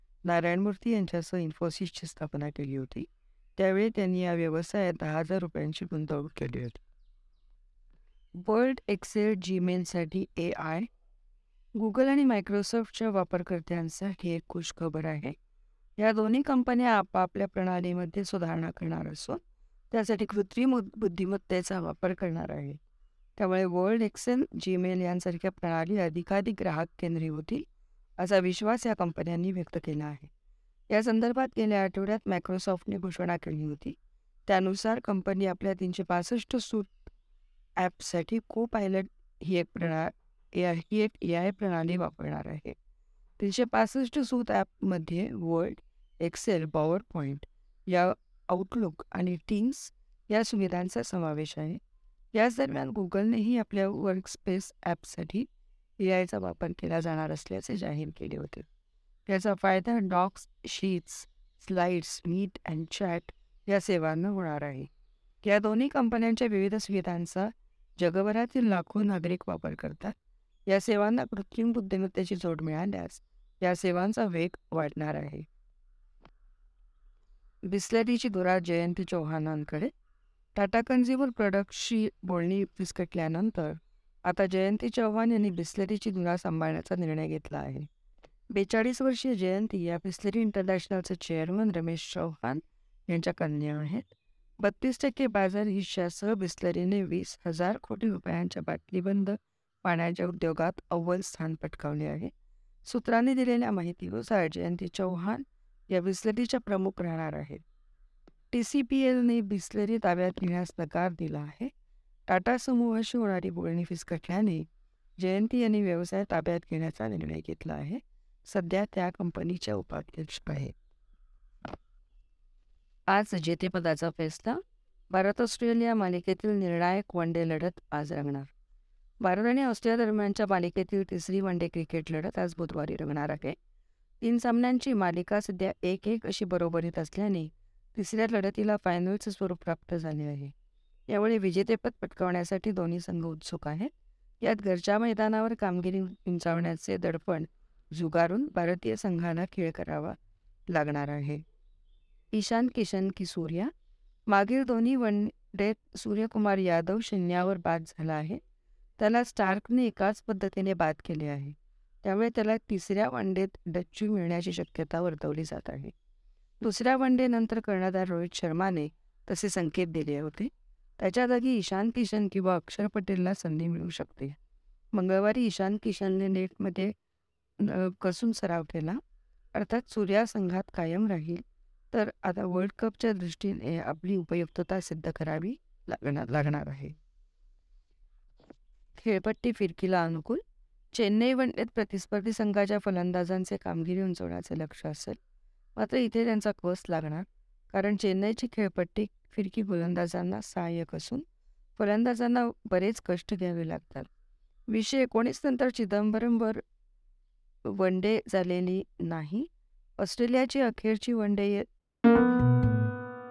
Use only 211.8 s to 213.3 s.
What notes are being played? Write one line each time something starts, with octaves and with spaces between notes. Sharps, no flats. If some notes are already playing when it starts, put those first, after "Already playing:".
A#3
F3 B3
B2
A2